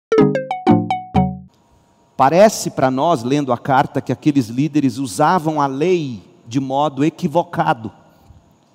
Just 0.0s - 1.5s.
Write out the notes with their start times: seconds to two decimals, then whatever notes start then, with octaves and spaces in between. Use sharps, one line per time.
0.12 A4
0.18 D3 G3 C4 D#4 G#4
0.35 C5
0.51 F#5
0.67 A2 F3 A3 D4 F4 F#5
0.90 F#5
1.15 E2 C#3 F#3 F#5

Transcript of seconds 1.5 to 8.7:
Parece para nós, lendo a carta, que aqueles líderes usavam a lei de modo equivocado.